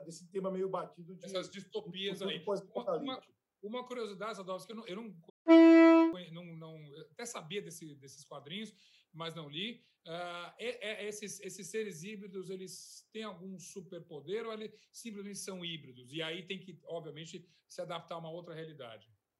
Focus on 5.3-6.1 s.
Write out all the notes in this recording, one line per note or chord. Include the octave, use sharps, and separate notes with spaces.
E4